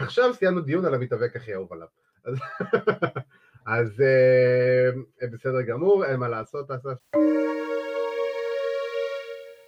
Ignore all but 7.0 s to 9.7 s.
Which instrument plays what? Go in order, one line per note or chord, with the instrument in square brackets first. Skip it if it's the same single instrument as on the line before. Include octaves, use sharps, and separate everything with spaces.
[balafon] D#4 D5 [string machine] A#4 C#5